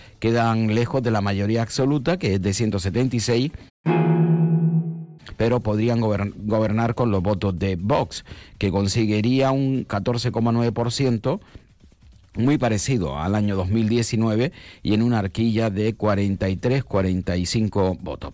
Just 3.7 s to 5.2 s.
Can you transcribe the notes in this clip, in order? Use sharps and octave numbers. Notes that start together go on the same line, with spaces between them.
D#3 E3 A#3 F4 F#4 G#4